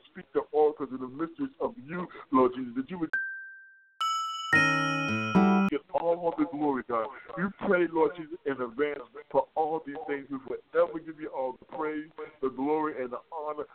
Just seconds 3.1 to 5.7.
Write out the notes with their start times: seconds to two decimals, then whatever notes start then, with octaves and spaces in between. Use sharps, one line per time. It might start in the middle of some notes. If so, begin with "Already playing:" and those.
3.13 G6
4.01 E6 F#7
4.53 D#3 C#4 F6 A#6 D#7
5.08 A2
5.35 G3 E4 F#4 A4